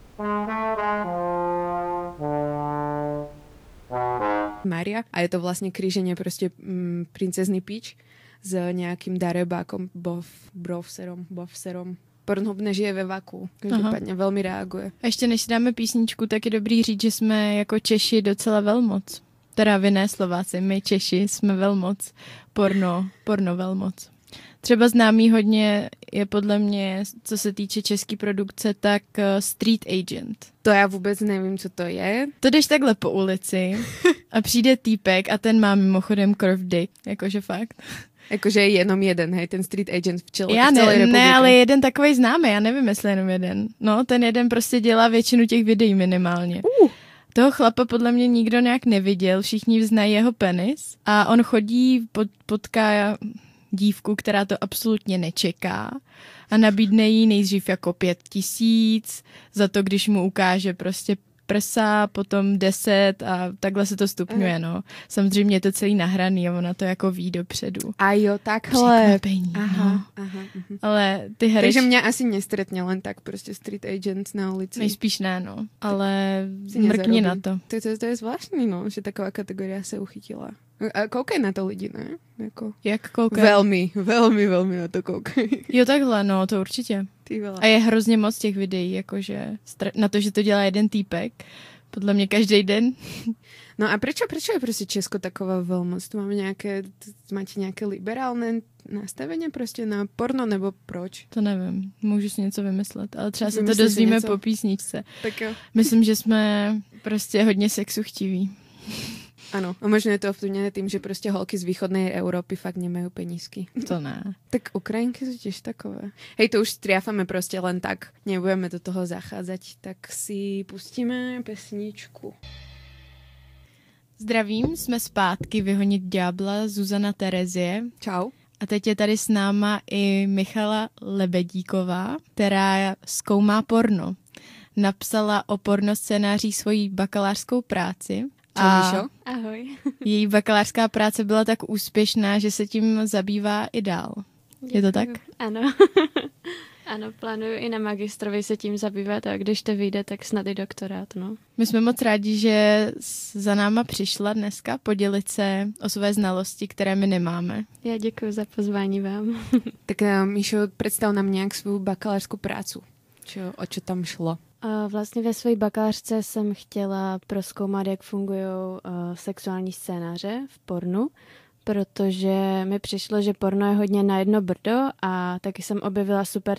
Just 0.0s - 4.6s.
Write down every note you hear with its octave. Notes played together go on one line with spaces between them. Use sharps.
G#3
A3
G#3
F3
D3
B2
G#2